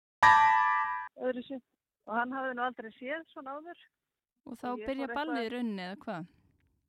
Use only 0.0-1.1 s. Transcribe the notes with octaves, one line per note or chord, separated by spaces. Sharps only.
A5 B5 D6 G6 G#6 A#6